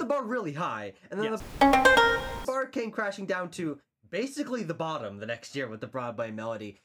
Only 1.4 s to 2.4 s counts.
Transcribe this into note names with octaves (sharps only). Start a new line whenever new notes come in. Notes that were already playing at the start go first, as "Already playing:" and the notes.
C#4
C4
C5
A#4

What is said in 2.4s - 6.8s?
the bar came crashing down to basically the bottom the next year with the Broadway melody.